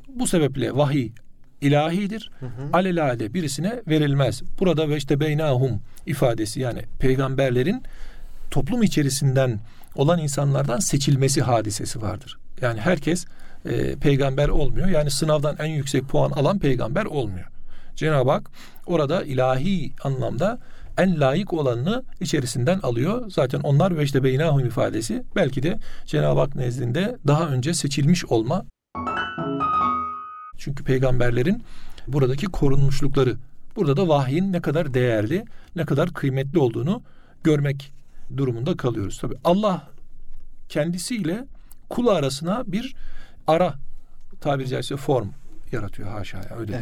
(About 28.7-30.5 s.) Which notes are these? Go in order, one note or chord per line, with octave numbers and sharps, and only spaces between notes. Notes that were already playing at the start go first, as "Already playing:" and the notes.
E2 C#6
E6
F#6
C#3 E3 E6
D#6
D#6
E2 C#6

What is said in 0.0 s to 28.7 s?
Bu sebeple vahiy ilahidir. Hı hı. Alelade birisine verilmez. Burada ve işte beynahum ifadesi yani peygamberlerin toplum içerisinden olan insanlardan seçilmesi hadisesi vardır. Yani herkes e, peygamber olmuyor. Yani sınavdan en yüksek puan alan peygamber olmuyor. Cenab-ı Hak orada ilahi anlamda en layık olanını içerisinden alıyor. Zaten onlar ve işte beynahum ifadesi belki de Cenab-ı Hak nezdinde daha önce seçilmiş olma.